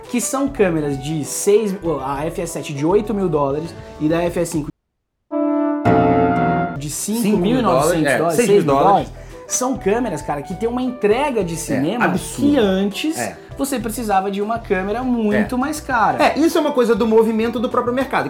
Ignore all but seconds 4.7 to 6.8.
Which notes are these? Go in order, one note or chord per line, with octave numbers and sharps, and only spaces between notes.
D4 E4
B1 F2 C4 C#4 A4 F5
A1 E2 F#3